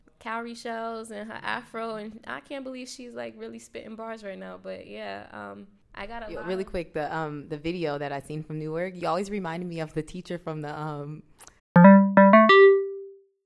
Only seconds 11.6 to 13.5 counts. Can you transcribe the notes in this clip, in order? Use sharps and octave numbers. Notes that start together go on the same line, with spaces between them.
F3
G3
G3
A3
G4